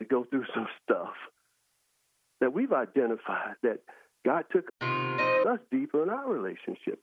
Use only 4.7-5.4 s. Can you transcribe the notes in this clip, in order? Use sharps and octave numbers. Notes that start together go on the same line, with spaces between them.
C3 D#3 B3 F4
F3 C4 D#4 D#5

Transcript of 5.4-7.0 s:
us deeper in our relationship